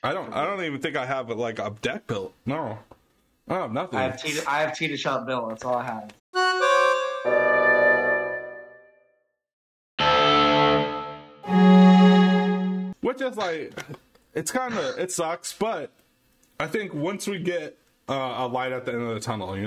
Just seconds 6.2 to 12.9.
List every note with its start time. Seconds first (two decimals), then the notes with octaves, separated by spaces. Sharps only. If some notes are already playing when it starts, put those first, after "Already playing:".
6.35 F#4 F#6
6.61 C5 C#5 D6
7.25 C2 B2 D5
10.00 D2 A4
11.46 F#3 G#4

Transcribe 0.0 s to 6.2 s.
I don't. I don't even think I have like a deck built. No, I have nothing. I have Tina, I have Tina Chomp Bill. That's all I have.